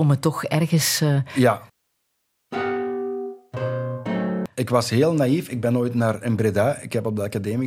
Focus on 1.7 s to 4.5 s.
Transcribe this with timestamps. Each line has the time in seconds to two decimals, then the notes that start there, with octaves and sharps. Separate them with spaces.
2.52 B3 G4 F5 F#5
3.54 B2 C5
4.06 F#3 A3 C4 D#4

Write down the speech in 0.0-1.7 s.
om het toch ergens... eh, Ja,